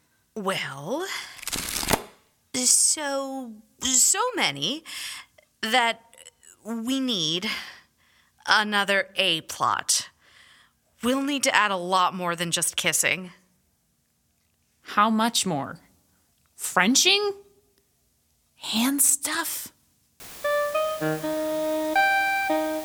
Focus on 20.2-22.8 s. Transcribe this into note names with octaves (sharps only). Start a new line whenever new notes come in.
D5
D#5
D#3
D#4
G5
D#4